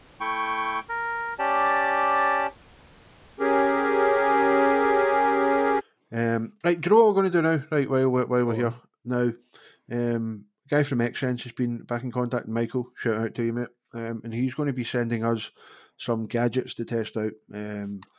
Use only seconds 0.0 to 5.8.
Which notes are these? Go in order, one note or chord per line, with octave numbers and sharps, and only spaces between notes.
A3 E4 G5 C#6
A#4
C#4 G4 D5 A5
C#4 G4 G#4 A#4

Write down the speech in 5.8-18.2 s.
Um, right, do you know what we're going to do now? Right, while, while while we're here. Now, um, guy from X-Sense has been back in contact, Michael, shout out to you, mate. Um, and he's going to be sending us some gadgets to test out. Um,